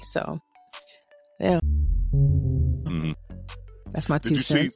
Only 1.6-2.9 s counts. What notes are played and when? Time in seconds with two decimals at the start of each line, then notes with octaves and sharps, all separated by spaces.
1.62 D2
1.86 F1
2.13 C#3
2.29 F2
2.43 C3
2.58 D#2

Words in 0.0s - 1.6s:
So, yeah.